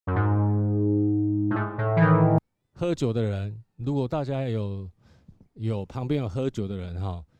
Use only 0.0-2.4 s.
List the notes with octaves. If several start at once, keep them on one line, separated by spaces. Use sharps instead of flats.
F#2
G#2
A2
G#2
A2
E3
D#3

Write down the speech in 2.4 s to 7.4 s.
喝酒的人，如果大家有有旁边有喝酒的人哈，